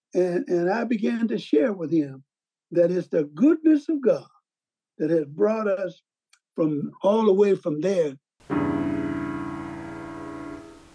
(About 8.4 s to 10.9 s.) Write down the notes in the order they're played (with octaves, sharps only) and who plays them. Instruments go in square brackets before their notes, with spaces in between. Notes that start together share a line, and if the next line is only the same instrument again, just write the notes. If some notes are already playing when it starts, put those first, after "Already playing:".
[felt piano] E2 G2 C#3